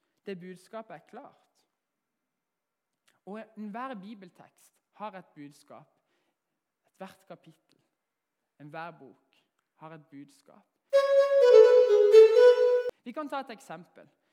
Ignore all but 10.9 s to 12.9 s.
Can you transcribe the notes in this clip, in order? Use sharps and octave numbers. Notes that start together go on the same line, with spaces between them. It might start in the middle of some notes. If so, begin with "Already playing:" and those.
C#5
C#5
B4
A4
B4
G#4
A4
B4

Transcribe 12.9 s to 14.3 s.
Vi kan ta et eksempel.